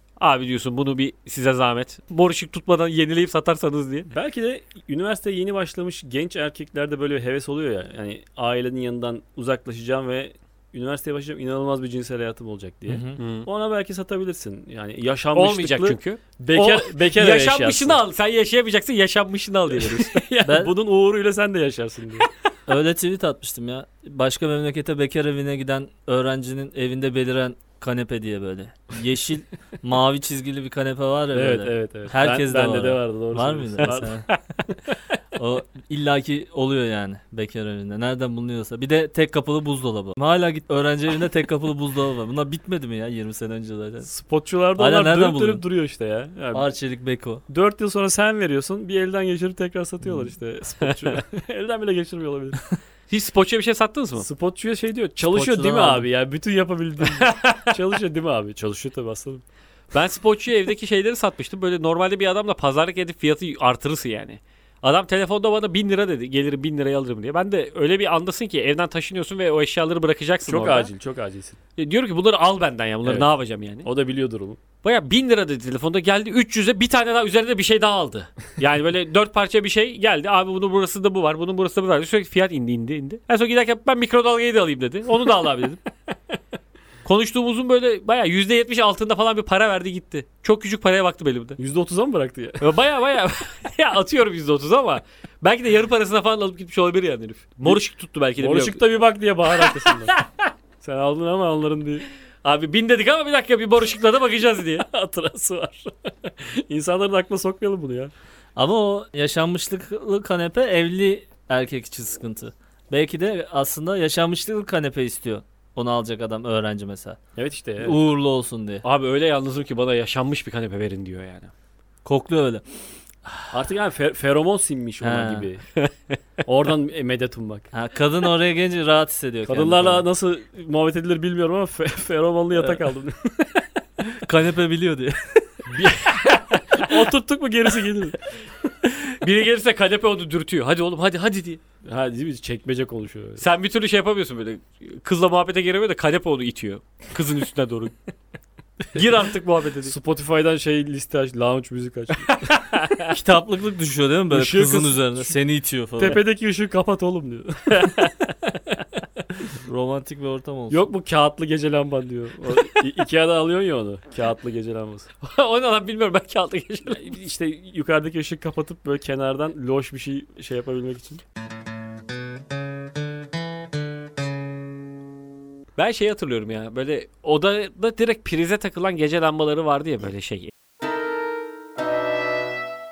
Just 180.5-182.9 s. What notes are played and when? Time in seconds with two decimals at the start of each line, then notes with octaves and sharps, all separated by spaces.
180.82 D#4 E4 A4 A#4
181.78 B2 D4 D#4 D#5 E5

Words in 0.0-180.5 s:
Abi diyorsun bunu bir size zahmet. Mor ışık tutmadan yenileyip satarsanız diye. Belki de üniversiteye yeni başlamış genç erkeklerde böyle bir heves oluyor ya. Yani ailenin yanından uzaklaşacağım ve üniversiteye başlayacağım inanılmaz bir cinsel hayatım olacak diye. Hı hı. Ona belki satabilirsin. Yani yaşanmışlıklı. Olmayacak çünkü. Bekar, bekar ev Yaşanmışını al. Sen yaşayamayacaksın yaşanmışını al diyoruz. Yani Ben- Bunun uğruyla sen de yaşarsın diye. Öyle tweet atmıştım ya. Başka memlekete bekar evine giden öğrencinin evinde beliren kanepe diye böyle. Yeşil, mavi çizgili bir kanepe var ya evet böyle. evet evet. Herkes ben, de bende var. de vardı doğru Var mıydı? O illaki oluyor yani bekar evinde. Nereden bulunuyorsa. Bir de tek kapılı buzdolabı. Hala git öğrenci evinde tek kapılı buzdolabı var. Bunlar bitmedi mi ya 20 sene önce zaten? Spotçularda Hala onlar nereden dönüp dönüp duruyor işte ya. Yani Arçelik Beko. 4 yıl sonra sen veriyorsun. Bir elden geçirip tekrar satıyorlar Hmm. işte spotçu. elden bile geçirmiyor olabilir. Hiç spotçuya bir şey sattınız mı? Spotçuya şey diyor. Çalışıyor değil mi Spotçudan abi? Yani bütün yapabildiğim. çalışıyor değil mi abi? Çalışıyor tabii aslanım. Ben spotçuya evdeki şeyleri satmıştım. Böyle normalde bir adamla pazarlık edip fiyatı artırırsın yani. Adam telefonda bana 1000 lira dedi. Gelirim 1000 liraya alırım diye. Ben de öyle bir andasın ki evden taşınıyorsun ve o eşyaları bırakacaksın Çok orada. acil, çok acilsin. E, Diyorum ki bunları al benden ya. Bunları Evet. ne yapacağım yani? O da biliyor durumu. Baya 1000 lira dedi telefonda geldi 300'e bir tane daha üzerinde bir şey daha aldı. Yani böyle dört parça bir şey geldi. Abi bunun burası da bu var. Bunun burası da bu var. Sürekli fiyat indi indi indi. En son giderken ben mikrodalgayı da alayım dedi. Onu da al abi dedim. Konuştuğumuzun böyle baya %70 altında falan bir para verdi gitti. Çok küçük paraya baktım elimde. %30'a mı bıraktı ya? Ya Baya baya ya atıyorum %30 ama belki de yarı parasına falan alıp gitmiş olabilir yani herif. Mor ışık tuttu belki de. Mor ışıkta bir bak diye bağır arkasından. Sen aldın ama onların bir Abi bin dedik ama bir dakika bir mor ışıkla da bakacağız diye. hatırası var. İnsanların aklına sokmayalım bunu ya. Ama o yaşanmışlıklı kanepe evli erkek için sıkıntı. Belki de aslında yaşanmışlıklı kanepe istiyor. Onu alacak adam öğrenci mesela. Evet işte ya. Uğurlu olsun diye. Abi öyle yalnızım ki bana yaşanmış bir kanepe verin diyor yani. Kokluyor öyle. Artık yani fe- feromon sinmiş ona gibi. Oradan medet ummak. Ha, kadın oraya gelince rahat hissediyor. kendini Kadınlarla falan. nasıl muhabbet edilir bilmiyorum ama fe- feromonlu yatak aldım. kanepe biliyor diye. Oturttuk mu gerisi gelir. Biri gelirse kanepe onu dürtüyor. Hadi oğlum hadi hadi diye. Ha değil mi? Çekmece konuşuyor. öyle. Sen bir türlü şey yapamıyorsun böyle. Kızla muhabbete giremiyor da kanepe onu itiyor. Kızın üstüne doğru. Gir artık muhabbete diye. Spotify'dan şey liste aç, lounge müzik aç. Kitaplıklık düşüyor değil mi böyle Işığı kızın kız- üzerine. Seni itiyor falan. Tepedeki ışığı kapat oğlum diyor. Romantik bir ortam olsun. Yok mu kağıtlı gece lamban diyor. O, Ikea'da alıyorsun ya onu. Kağıtlı gece lambası. o ne lan bilmiyorum belki altı geçelim. işte yukarıdaki ışığı kapatıp böyle kenardan loş bir şey şey yapabilmek için. Ben şey hatırlıyorum ya böyle odada direkt prize takılan gece lambaları vardı ya böyle şey